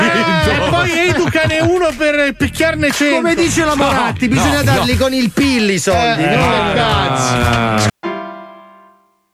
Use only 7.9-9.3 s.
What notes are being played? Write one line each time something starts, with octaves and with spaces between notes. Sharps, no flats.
G3 E4 F4 F5